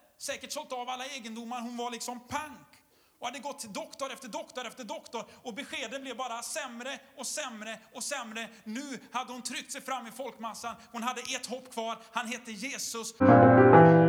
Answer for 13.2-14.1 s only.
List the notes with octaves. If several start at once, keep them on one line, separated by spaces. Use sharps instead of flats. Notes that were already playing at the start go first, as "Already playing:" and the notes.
Already playing: G2 C4
A#2
C4
G4
E3